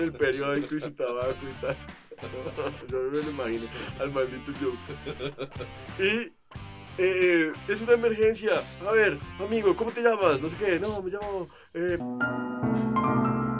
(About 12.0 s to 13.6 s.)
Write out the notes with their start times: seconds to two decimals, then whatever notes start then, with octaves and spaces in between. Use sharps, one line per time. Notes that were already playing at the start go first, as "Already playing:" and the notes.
Already playing: B2 B3
12.20 B2 B3 F6
12.62 C2 B2 A3
12.96 C6
13.04 C2 B2 A3 D6
13.25 E6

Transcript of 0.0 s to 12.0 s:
el periódico y su tabaco y tal. Yo me lo imagino al maldito Joe. Y eh, es una emergencia. A ver, amigo, ¿cómo te llamas? No sé qué. No, me llamo eh,